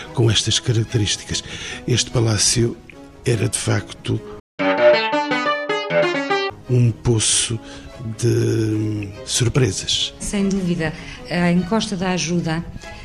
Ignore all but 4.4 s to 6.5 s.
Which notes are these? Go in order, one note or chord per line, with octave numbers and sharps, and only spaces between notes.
F#2
A#2
A3
D4
B3
D5
G#4
E2
F4
C#4
G4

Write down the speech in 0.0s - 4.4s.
com estas características. Este palácio era de facto